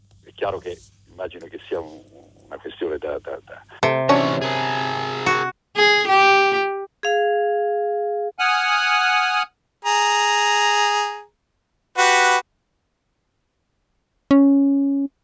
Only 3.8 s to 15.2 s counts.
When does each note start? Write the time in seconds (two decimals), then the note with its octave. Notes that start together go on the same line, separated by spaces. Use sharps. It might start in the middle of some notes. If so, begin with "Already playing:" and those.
3.83 C3 A3
4.09 E3 F#3 C#4 D4 C#5
4.42 G#4 A#4
5.26 F#4
5.77 G#4
6.08 G4
7.03 G#4 F5
8.39 F#5 G#5 D#6 F6 F#6
9.85 G#4 A#5
11.98 F#4 G4 B4
14.31 C#4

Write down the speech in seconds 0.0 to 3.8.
è chiaro che immagino che sia un, una questione da, da, da,